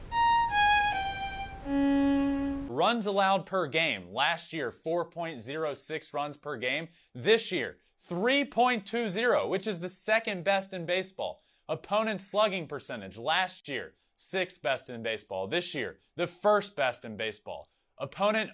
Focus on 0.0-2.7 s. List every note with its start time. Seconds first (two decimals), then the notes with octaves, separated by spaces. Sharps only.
0.12 A#5
0.51 G#5
0.94 G5
1.65 C#4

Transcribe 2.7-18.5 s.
Runs allowed per game. Last year, 4.06 runs per game. This year, 3.20, which is the second best in baseball. Opponent slugging percentage. Last year, sixth best in baseball. This year, the first best in baseball. Opponent